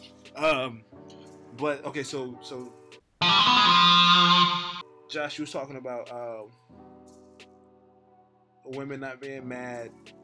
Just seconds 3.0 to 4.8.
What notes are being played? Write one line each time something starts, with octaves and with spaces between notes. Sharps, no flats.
F3
G3
G#3
B3
G#3
F3